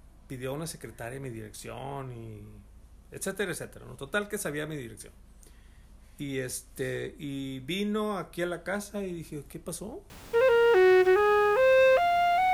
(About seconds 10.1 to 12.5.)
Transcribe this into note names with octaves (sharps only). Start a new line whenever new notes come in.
A#4
C5
A#4
F#4
F#4
G#4
C5
F5
F#5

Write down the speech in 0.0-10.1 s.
pidió a una secretaria mi dirección y etcétera, etcétera, ¿no? Total que sabía mi dirección. Y este, y vino aquí a la casa y dije, ¿qué pasó?